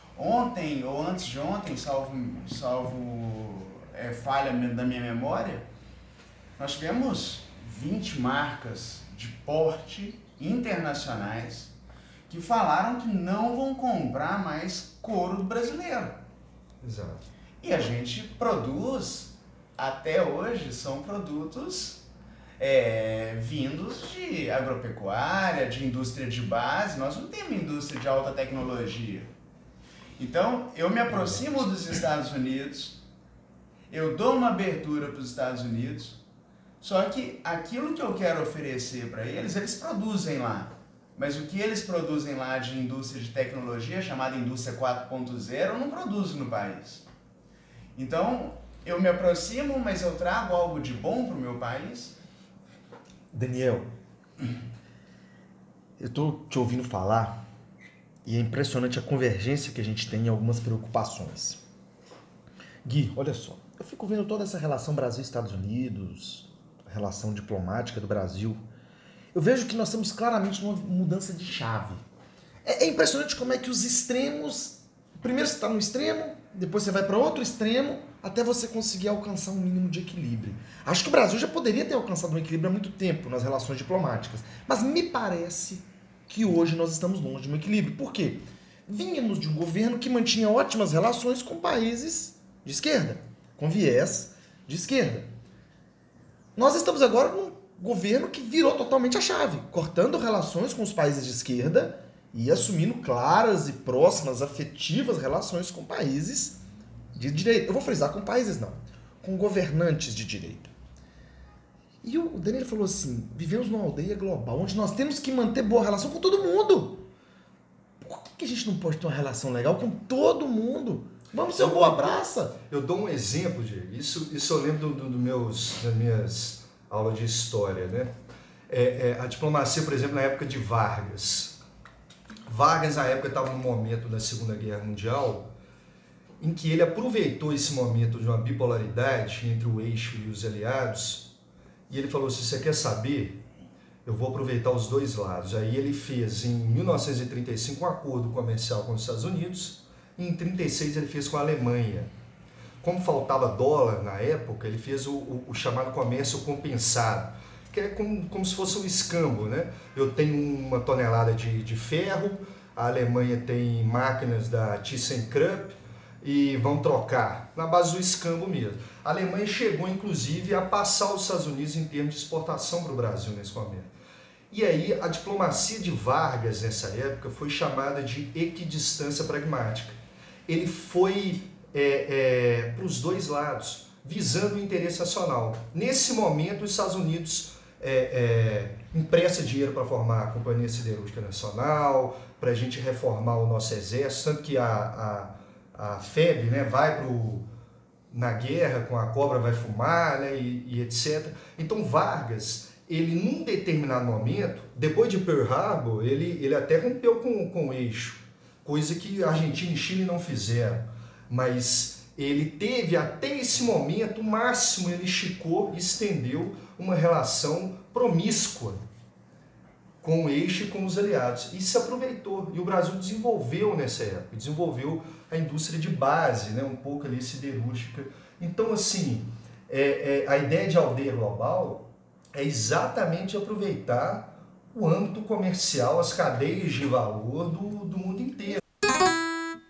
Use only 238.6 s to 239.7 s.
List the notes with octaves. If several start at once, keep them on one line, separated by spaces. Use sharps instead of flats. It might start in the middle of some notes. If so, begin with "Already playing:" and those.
G#4
C4
D#4
F#4
E4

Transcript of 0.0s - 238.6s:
Ontem, ou antes de ontem, salvo, salvo é, falha da minha memória, nós tivemos 20 marcas de porte internacionais que falaram que não vão comprar mais couro brasileiro. Exato. E a gente produz, até hoje, são produtos é, vindos de agropecuária, de indústria de base. Nós não temos indústria de alta tecnologia. Então, eu me aproximo dos Estados Unidos, eu dou uma abertura para os Estados Unidos, só que aquilo que eu quero oferecer para eles, eles produzem lá. Mas o que eles produzem lá de indústria de tecnologia, chamada indústria 4.0, eu não produzo no país. Então, eu me aproximo, mas eu trago algo de bom para o meu país. Daniel, eu estou te ouvindo falar e é impressionante a convergência que a gente tem em algumas preocupações. Gui, olha só, eu fico vendo toda essa relação Brasil-Estados Unidos, relação diplomática do Brasil, eu vejo que nós temos claramente uma mudança de chave. É, é impressionante como é que os extremos. Primeiro você está no extremo, depois você vai para outro extremo, até você conseguir alcançar um mínimo de equilíbrio. Acho que o Brasil já poderia ter alcançado um equilíbrio há muito tempo nas relações diplomáticas, mas me parece que hoje nós estamos longe de um equilíbrio. Por quê? Vínhamos de um governo que mantinha ótimas relações com países de esquerda, com viés de esquerda. Nós estamos agora num governo que virou totalmente a chave, cortando relações com os países de esquerda e assumindo claras e próximas, afetivas relações com países de direita. Eu vou frisar com países não, com governantes de direita. E o Daniel falou assim: vivemos numa aldeia global onde nós temos que manter boa relação com todo mundo. Por que a gente não pode ter uma relação legal com todo mundo? Vamos ser um boa abraça. Eu dou um exemplo, Diego. Isso, isso eu lembro do, do meus, das minhas aulas de história, né? É, é, a diplomacia, por exemplo, na época de Vargas. Vargas, na época, estava no momento da Segunda Guerra Mundial em que ele aproveitou esse momento de uma bipolaridade entre o eixo e os aliados e ele falou: se você quer saber, eu vou aproveitar os dois lados. Aí ele fez em 1935 um acordo comercial com os Estados Unidos e em 36 ele fez com a Alemanha. Como faltava dólar na época, ele fez o, o, o chamado comércio compensado, que é como, como se fosse um escambo. Né? Eu tenho uma tonelada de, de ferro, a Alemanha tem máquinas da ThyssenKrupp e vão trocar, na base do escambo mesmo. A Alemanha chegou, inclusive, a passar os Estados Unidos em termos de exportação para o Brasil nesse momento. E aí, a diplomacia de Vargas nessa época foi chamada de equidistância pragmática ele foi é, é, para os dois lados, visando o interesse nacional. Nesse momento, os Estados Unidos é, é empresta dinheiro para formar a Companhia Siderúrgica Nacional, para a gente reformar o nosso exército, tanto que a, a, a FEB né, vai pro, na guerra com a cobra vai fumar né, e, e etc. Então Vargas, ele num determinado momento, depois de Pearl Harbor, ele, ele até rompeu com, com o eixo coisa que Argentina e Chile não fizeram. Mas ele teve até esse momento, o máximo ele esticou e estendeu uma relação promíscua com o eixo e com os aliados. E se aproveitou. E o Brasil desenvolveu nessa época, desenvolveu a indústria de base, né, um pouco ali siderúrgica. Então, assim, é, é, a ideia de aldeia global é exatamente aproveitar o âmbito comercial, as cadeias de valor do, do mundo inteiro.